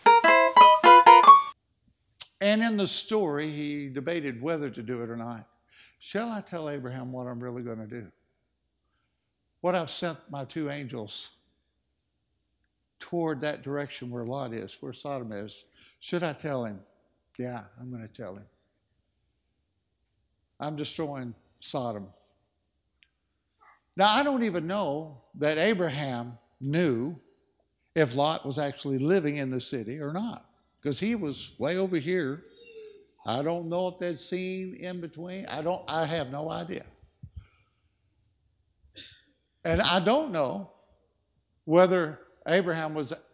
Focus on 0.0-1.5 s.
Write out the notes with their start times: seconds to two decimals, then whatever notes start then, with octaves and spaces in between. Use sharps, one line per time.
0.06 A#4
0.24 E4 C5
0.57 D#5 B5
0.84 F4 B4 F5
1.06 F4 A#4 B4 A#5
1.23 C#6 D6